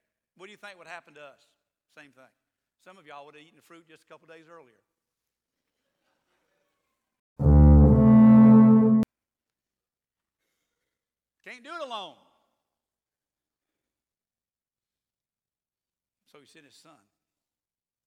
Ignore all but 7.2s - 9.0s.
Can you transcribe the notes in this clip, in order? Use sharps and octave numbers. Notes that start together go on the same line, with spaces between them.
D2
C3 A3